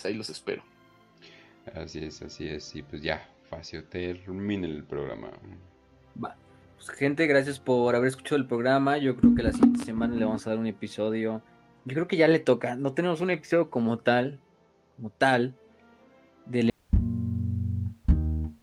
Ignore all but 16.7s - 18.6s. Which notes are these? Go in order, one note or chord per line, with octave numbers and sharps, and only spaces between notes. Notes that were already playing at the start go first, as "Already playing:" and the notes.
F#2 A#2
D#2 D#3